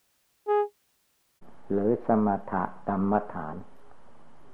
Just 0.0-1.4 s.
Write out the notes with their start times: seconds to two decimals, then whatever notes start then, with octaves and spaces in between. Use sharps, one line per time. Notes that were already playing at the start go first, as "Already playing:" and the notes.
0.48 G#4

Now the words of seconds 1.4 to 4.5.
หรือสมถกรรมฐาน